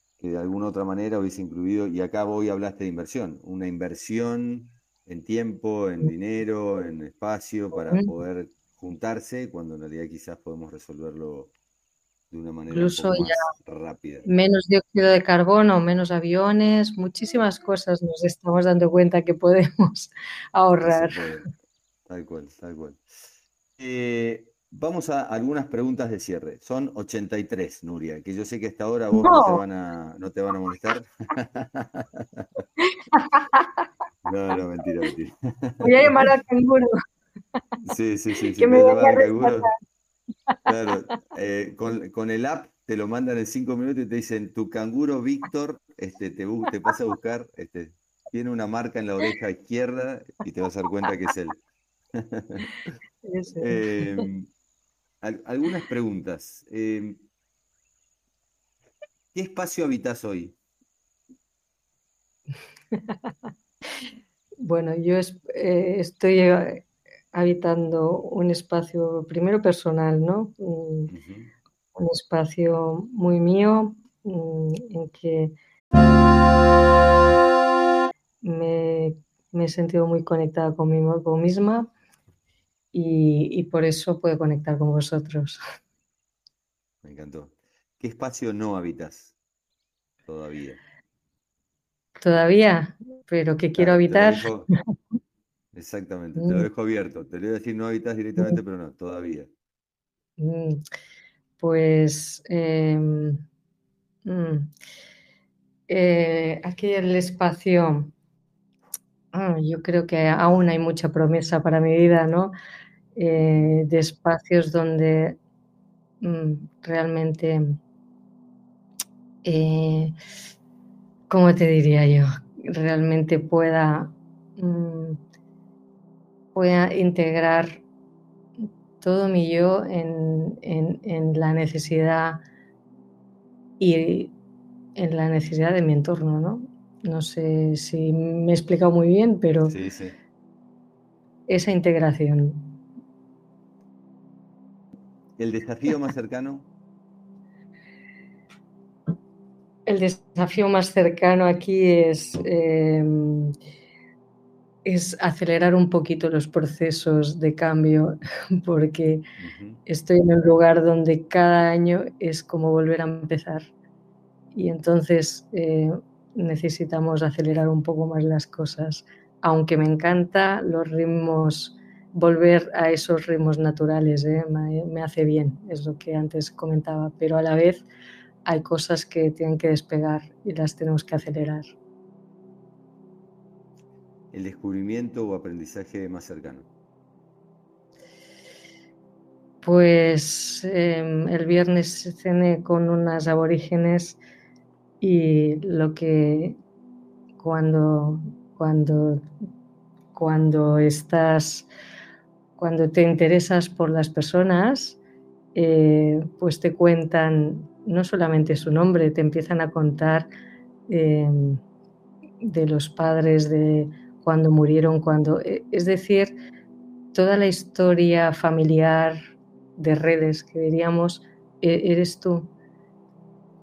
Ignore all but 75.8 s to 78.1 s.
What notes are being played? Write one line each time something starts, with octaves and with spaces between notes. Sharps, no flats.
D2 C4 F4